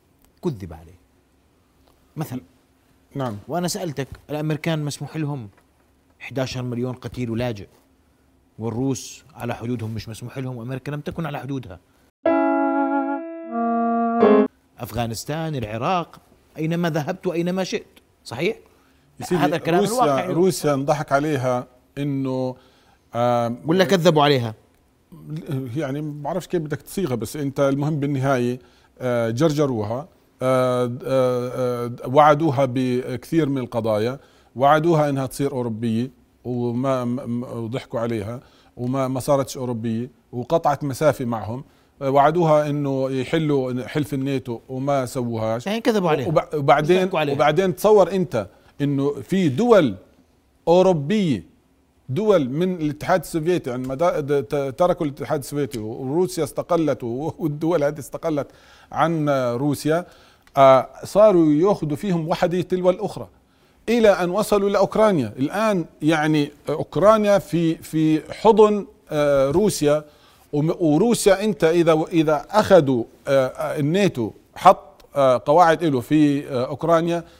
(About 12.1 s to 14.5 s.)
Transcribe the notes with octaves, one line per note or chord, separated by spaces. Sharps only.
C#4 E4
A#3
G#3 A3 C4